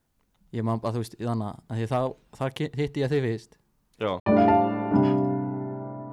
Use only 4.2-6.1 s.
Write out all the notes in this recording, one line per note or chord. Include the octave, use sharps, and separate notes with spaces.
A2 G3 D4 D5
F5
F5 A5
C3 G3 D4